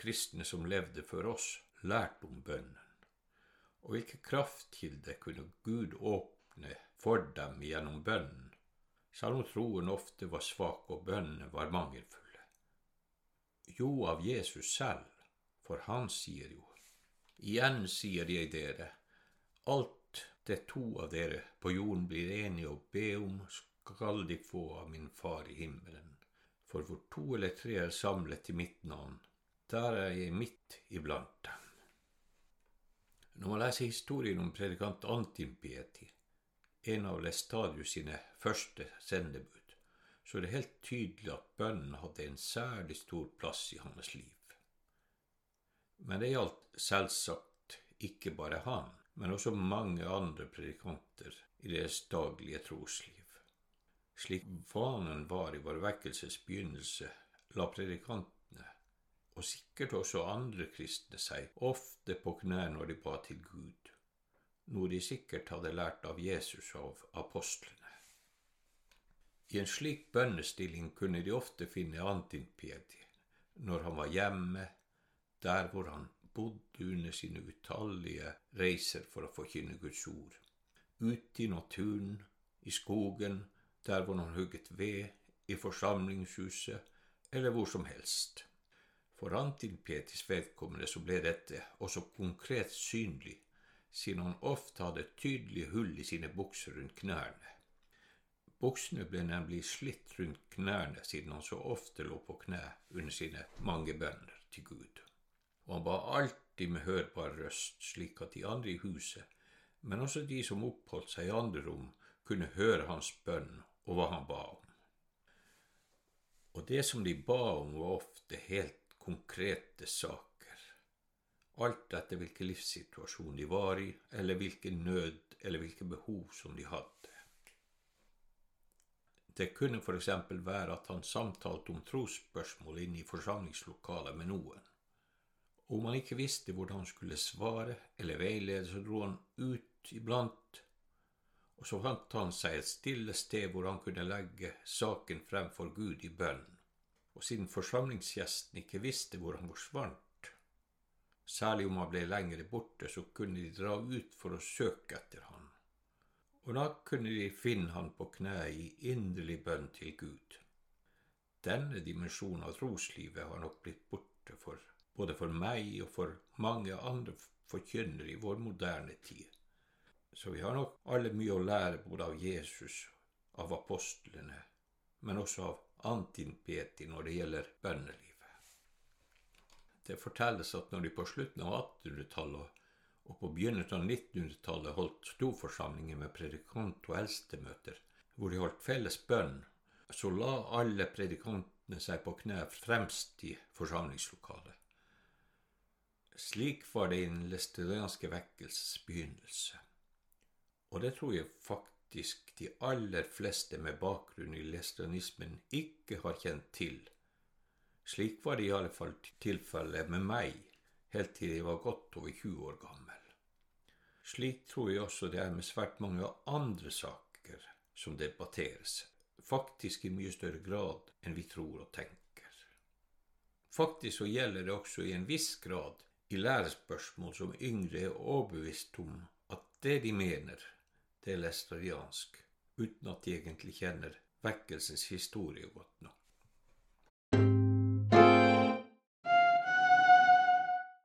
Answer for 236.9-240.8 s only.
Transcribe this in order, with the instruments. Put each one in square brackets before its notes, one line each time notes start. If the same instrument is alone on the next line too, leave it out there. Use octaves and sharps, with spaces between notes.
[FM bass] G#2 [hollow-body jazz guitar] C4 G4
[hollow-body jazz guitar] A3 A#3 D5 [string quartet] C4 G5 [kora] F4 G#4 A4
[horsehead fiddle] F5
F#5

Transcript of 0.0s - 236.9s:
kristne som levde før oss, lært om bønnen? Og hvilke kraftkilder kunne Gud åpne for dem gjennom bønnen, selv om troen ofte var svak og bønnene var mangelfulle? Jo, av Jesus selv, for han sier jo, igjen sier jeg dere, alt det to av dere på jorden blir enige å be om, skal de få av min Far i himmelen. For hvor to eller tre er samlet i mitt navn, der er jeg midt iblant dem. Når man leser historien om predikant Antin Pieti, en av Lestadius sine første sendebud, så er det helt tydelig at bønnen hadde en særlig stor plass i hans liv. Men det gjaldt selvsagt ikke bare han, men også mange andre predikanter i deres daglige trosliv. Slik vanen var i vår vekkelses begynnelse, la predikanten og sikkert også andre kristne seg ofte på knær når de ba til Gud, noe de sikkert hadde lært av Jesus og av apostlene. I en slik bønnestilling kunne de ofte finne antinpieti når han var hjemme, der hvor han bodde under sine utallige reiser for å forkynne Guds ord, ute i naturen, i skogen, der hvor han hugget ved, i forsamlingshuset eller hvor som helst. For Antin-Petis vedkommende så ble dette også konkret synlig, siden han ofte hadde tydelige hull i sine bukser rundt knærne. Buksene ble nemlig slitt rundt knærne siden han så ofte lå på kne under sine mange bønner til Gud. Og han ba alltid med hørbar røst, slik at de andre i huset, men også de som oppholdt seg i andre rom, kunne høre hans bønn og hva han ba om. Og det som de ba om, var ofte helt konkrete saker, alt etter hvilken livssituasjon de var i, eller hvilken nød eller hvilke behov som de hadde. Det kunne eksempel være at han samtalte om trosspørsmål inne i forsamlingslokalet med noen. Om han ikke visste hvordan han skulle svare eller veilede, så dro han ut iblant, og så fant han seg et stille sted hvor han kunne legge saken frem for Gud i bønn og siden forsamlingsgjesten ikke visste hvor han forsvant, særlig om han ble lengre borte, så kunne de dra ut for å søke etter han. Og da kunne de finne han på kne i inderlig bønn til Gud. Denne dimensjonen av troslivet har nok blitt borte for både for meg og for mange andre forkynnere i vår moderne tid. Så vi har nok alle mye å lære både av Jesus, av apostlene, men også av Antin-Peti når det gjelder bønnelivet. Det fortelles at når de på slutten av 1800-tallet og på begynnelsen av 1900-tallet holdt storforsamlinger med predikant- og eldstemøter, hvor de holdt felles bønn, så la alle predikantene seg på kne fremst i forsamlingslokalet. Slik var det i den læsterianske vekkelses begynnelse. Og det tror jeg faktisk de aller fleste med bakgrunn i læsteranismen ikke har kjent til. Slik var det i alle fall tilfellet med meg helt til jeg var godt over 20 år gammel. Slik tror jeg også det er med svært mange andre saker som debatteres, faktisk i mye større grad enn vi tror og tenker. Faktisk så gjelder det også i en viss grad i lærespørsmål som yngre er overbevist om at det de mener, det er læstariansk, uten at de egentlig kjenner vekkelsens historie godt nok.